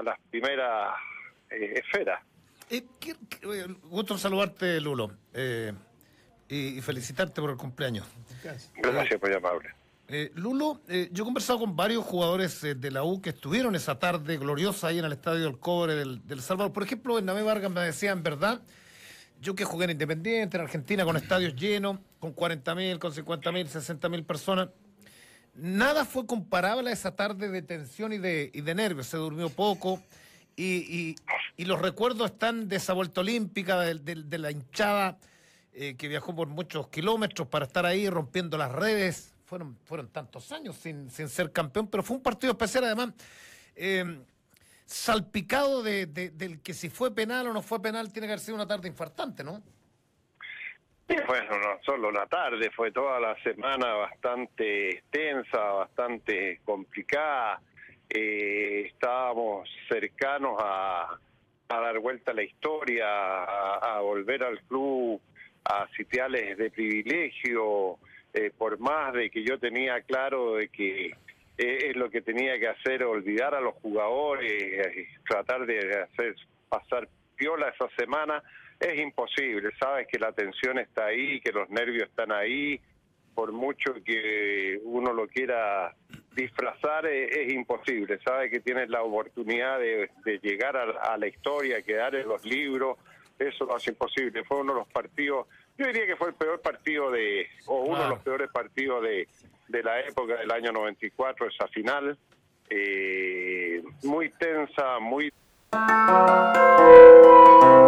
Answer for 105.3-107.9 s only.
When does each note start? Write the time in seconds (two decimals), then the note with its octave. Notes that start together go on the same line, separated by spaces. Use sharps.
105.73 A3
105.88 A4
106.08 F#3
106.28 F5
106.54 C5
106.78 E3
106.95 C6
107.23 B5
107.46 C#6
107.61 C3